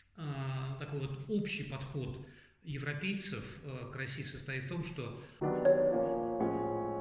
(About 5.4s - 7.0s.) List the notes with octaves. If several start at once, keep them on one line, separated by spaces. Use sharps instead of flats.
D#3 F#3 B3 D4 G4
C#5
A#2 F3 A#3 C#4
A2 F3 G#3 C#4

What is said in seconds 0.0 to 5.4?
такой вот общий подход европейцев э, к России состоит в том, что